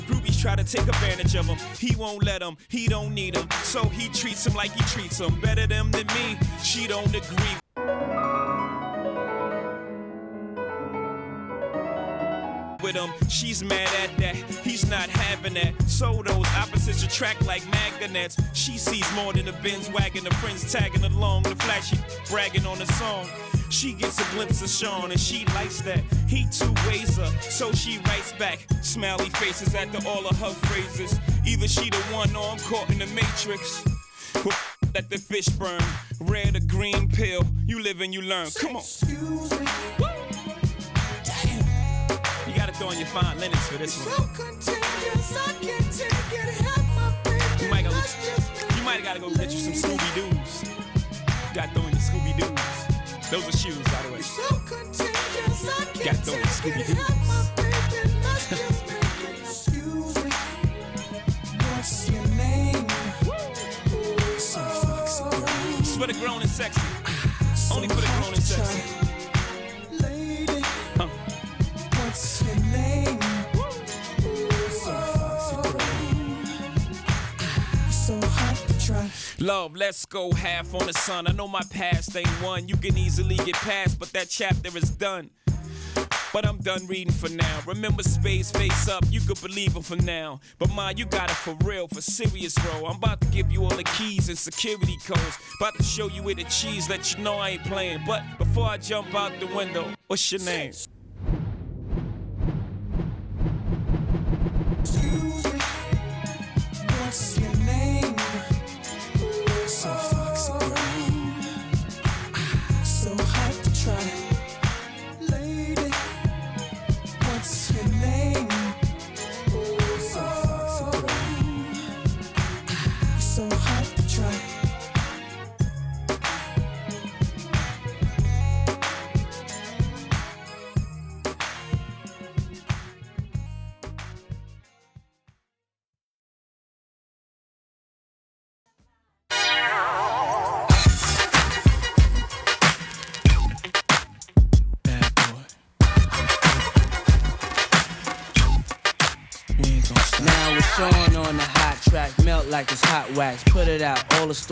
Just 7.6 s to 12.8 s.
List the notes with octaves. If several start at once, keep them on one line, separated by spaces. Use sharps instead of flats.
E2 B4
C#5
C#3 G#3 C#5
E5
D#6
E2 C#6
D#6
C#3 G#3 C#6
B5
A2
F#5
E3 G#3 D#5
C#5
A2 B4
A4
E3 G#3 B4
D#5
A2 B4
G#3
A2
G#3
F#2 B4
A4
C#3 G#3
A4
F#2
C#3 G#3
D#2 B4
C#5
D#3 F#3 D#5
E5
D#2 F#5
E5
D#3 F#3 E5
F#5
E2 G#5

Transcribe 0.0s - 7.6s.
Groupies try to take advantage of him. He won't let him. He don't need him. So he treats him like he treats him. Better them than me. She don't agree